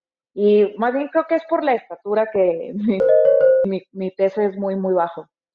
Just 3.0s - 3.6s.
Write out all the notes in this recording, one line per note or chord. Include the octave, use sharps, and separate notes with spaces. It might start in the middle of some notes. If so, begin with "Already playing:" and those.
Already playing: A#4 C5
D#5
C#5
C5